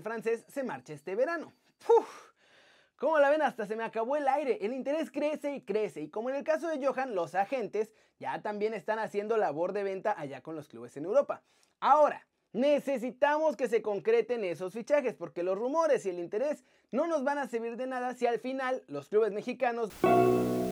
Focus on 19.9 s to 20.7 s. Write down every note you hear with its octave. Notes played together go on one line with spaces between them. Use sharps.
B1 F#4 E5 F5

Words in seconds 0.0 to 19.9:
francés se marche este verano. Como la ven, hasta se me acabó el aire. El interés crece y crece. Y como en el caso de Johan, los agentes ya también están haciendo labor de venta allá con los clubes en Europa. Ahora, necesitamos que se concreten esos fichajes porque los rumores y el interés no nos van a servir de nada si al final los clubes mexicanos